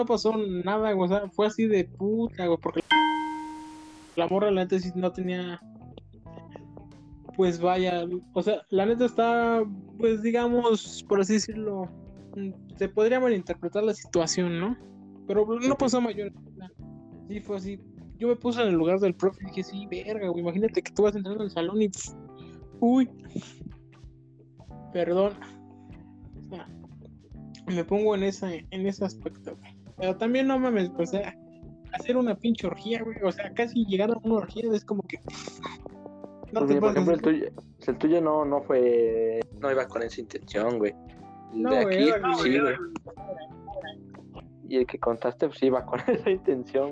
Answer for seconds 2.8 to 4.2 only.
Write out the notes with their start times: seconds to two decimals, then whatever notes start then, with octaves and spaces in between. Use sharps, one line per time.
2.91 D#4 A#5 G6 C7 G7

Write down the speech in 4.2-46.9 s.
la morra la neta sí no tenía pues vaya, o sea, la neta está pues digamos, por así decirlo, se podría malinterpretar la situación, ¿no? Pero no pasó mayor. Sí, fue así. Yo me puse en el lugar del profe y dije, sí, verga, güey, imagínate que tú vas entrando al salón y... uy, perdón. O sea, me pongo en, esa, en ese aspecto, güey. Pero también no mames, o sea, hacer una pinche orgía, güey. O sea, casi llegar a una orgía es como que. No pues te por ejemplo, el tuyo, el tuyo no, no fue. No iba con esa intención, güey. No, de aquí, sí, güey. Y el que contaste, pues iba con esa intención,